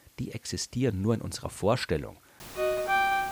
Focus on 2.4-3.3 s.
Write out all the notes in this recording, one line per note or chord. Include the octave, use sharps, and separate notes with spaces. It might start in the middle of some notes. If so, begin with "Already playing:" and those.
F#4 D#5
G5 D6